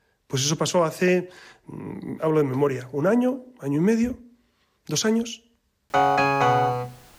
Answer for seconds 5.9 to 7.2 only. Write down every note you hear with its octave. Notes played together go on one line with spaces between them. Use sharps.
C#3 F#5
C#3 G#5
B2 F#5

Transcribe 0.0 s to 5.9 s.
Pues eso pasó hace, hablo de memoria, un año, año y medio, dos años.